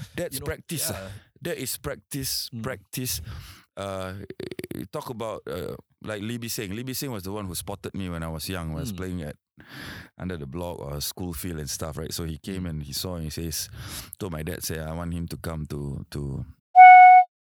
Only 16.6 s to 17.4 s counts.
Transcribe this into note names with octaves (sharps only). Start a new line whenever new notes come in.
F#5